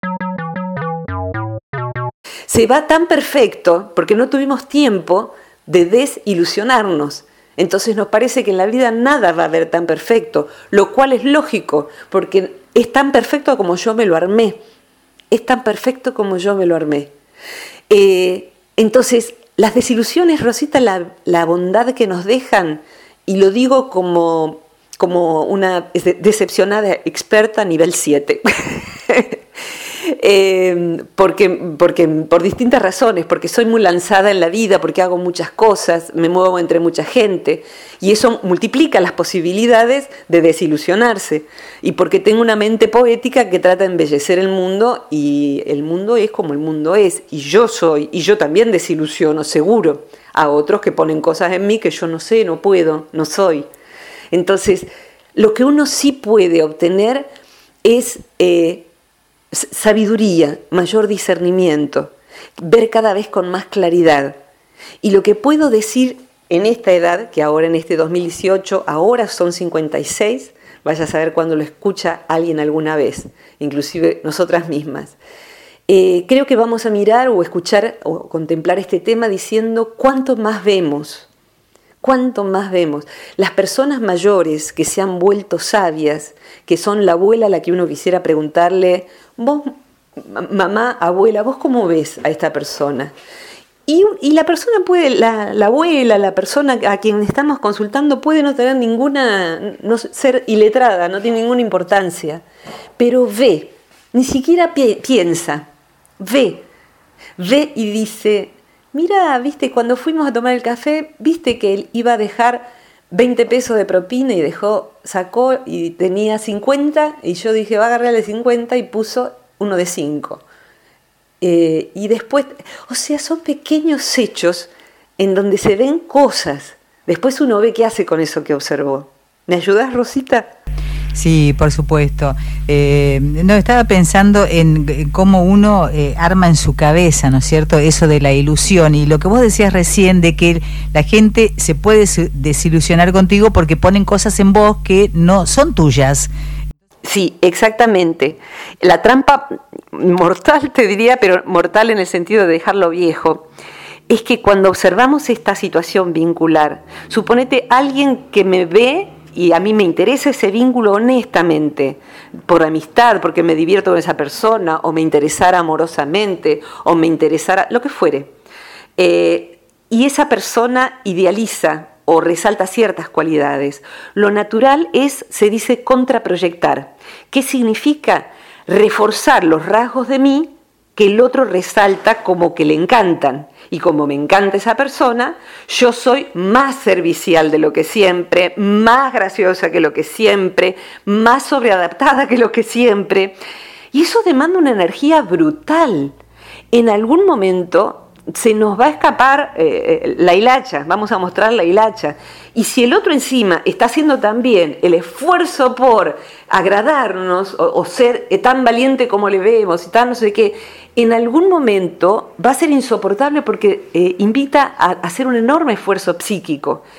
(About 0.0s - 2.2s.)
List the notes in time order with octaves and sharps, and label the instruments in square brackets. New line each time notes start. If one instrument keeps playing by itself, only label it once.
[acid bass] F#3
F#3
E3
F#3
C#3
E3
F#2
A2
C#3
B2
B2